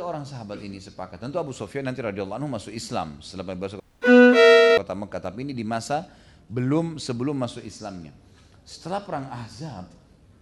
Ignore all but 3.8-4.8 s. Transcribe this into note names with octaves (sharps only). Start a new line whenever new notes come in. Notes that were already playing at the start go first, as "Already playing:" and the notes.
B3 B4
A#4 E5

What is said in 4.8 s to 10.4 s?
kota Mekah, tapi ini di masa belum sebelum masuk Islamnya. Setelah perang Ahzab,